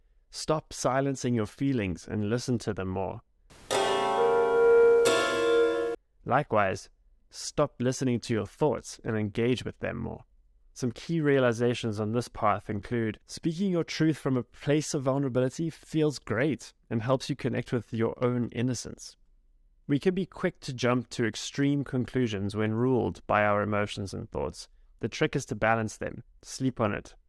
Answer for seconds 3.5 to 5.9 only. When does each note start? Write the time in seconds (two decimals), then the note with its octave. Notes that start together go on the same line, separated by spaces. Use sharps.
3.71 C#3 G3 A3
4.17 A#4
5.05 E4 F4 C#5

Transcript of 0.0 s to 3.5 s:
Stop silencing your feelings and listen to them more.